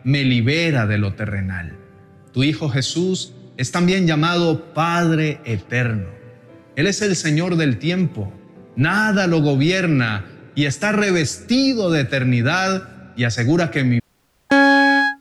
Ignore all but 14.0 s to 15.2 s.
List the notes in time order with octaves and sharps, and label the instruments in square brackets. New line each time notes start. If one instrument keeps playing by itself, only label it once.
[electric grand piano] C#4 [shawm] G#5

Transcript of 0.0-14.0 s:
me libera de lo terrenal. Tu Hijo Jesús es también llamado Padre Eterno. Él es el Señor del tiempo. Nada lo gobierna y está revestido de eternidad y asegura que mi